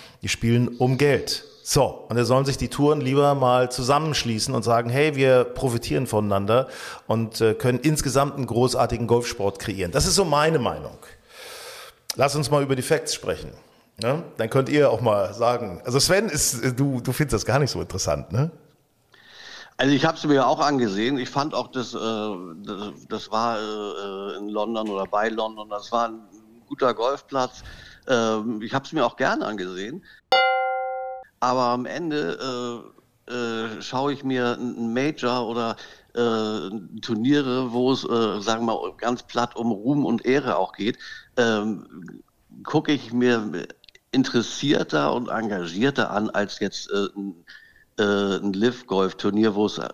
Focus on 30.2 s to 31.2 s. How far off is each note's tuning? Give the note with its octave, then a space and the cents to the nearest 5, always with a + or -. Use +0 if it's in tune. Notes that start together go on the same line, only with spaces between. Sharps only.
C5 +0 G5 -30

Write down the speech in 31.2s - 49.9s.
Aber am Ende äh, äh, schaue ich mir ein Major oder äh, Turniere, wo es, äh, sagen wir mal, ganz platt um Ruhm und Ehre auch geht, ähm, gucke ich mir interessierter und engagierter an als jetzt äh, äh, ein Live-Golf-Turnier, wo es